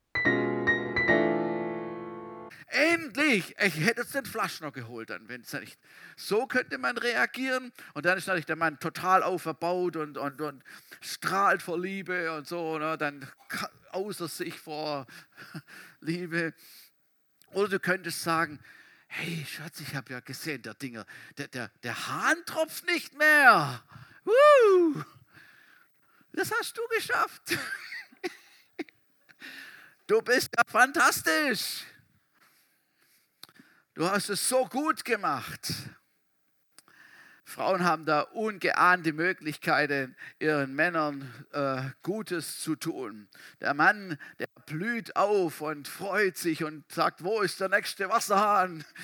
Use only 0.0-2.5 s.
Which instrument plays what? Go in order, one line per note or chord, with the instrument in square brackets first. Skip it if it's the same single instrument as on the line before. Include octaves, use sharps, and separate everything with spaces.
[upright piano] B6
B2 G#3 C#4 F4 A#6
A#6
B6
E3 A3 D4 F4 A#6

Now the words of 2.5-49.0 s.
endlich. Ich hätte jetzt den Flaschner geholt, dann, wenn es nicht. So könnte man reagieren. Und dann ist natürlich der Mann total auferbaut und, und, und strahlt vor Liebe und so, ne? dann außer sich vor Liebe. Oder du könntest sagen, hey Schatz, ich habe ja gesehen, der Dinger, der, der, der Hahn tropft nicht mehr. Woo! Das hast du geschafft. Du bist ja fantastisch. Du hast es so gut gemacht. Frauen haben da ungeahnte Möglichkeiten, ihren Männern äh, Gutes zu tun. Der Mann, der blüht auf und freut sich und sagt, wo ist der nächste Wasserhahn?